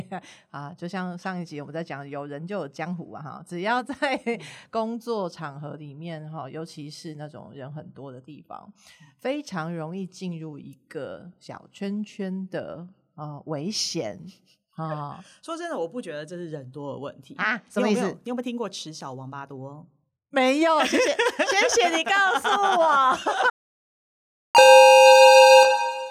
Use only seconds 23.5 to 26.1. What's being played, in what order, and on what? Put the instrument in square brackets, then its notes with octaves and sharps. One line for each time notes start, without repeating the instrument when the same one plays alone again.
[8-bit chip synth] C5 G#5 A#5